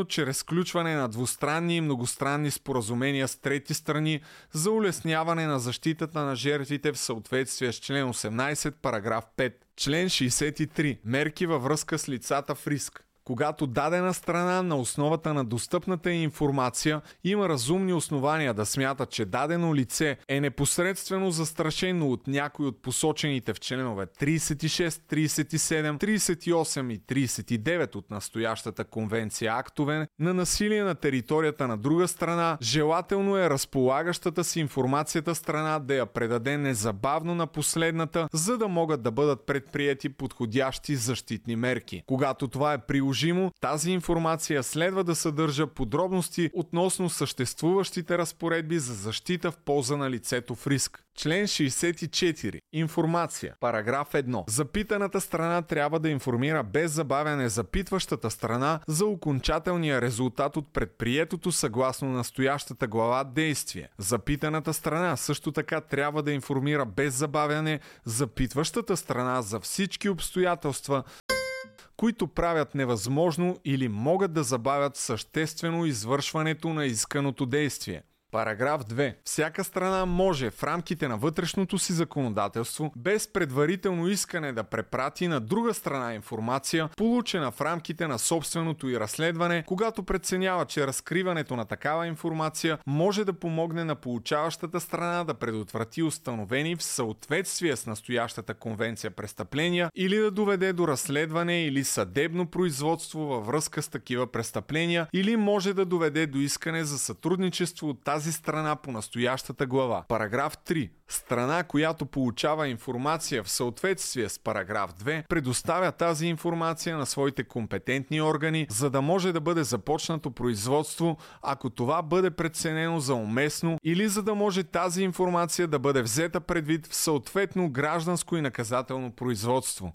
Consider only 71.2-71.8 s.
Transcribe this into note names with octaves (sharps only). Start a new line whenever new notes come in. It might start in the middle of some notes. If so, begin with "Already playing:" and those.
C5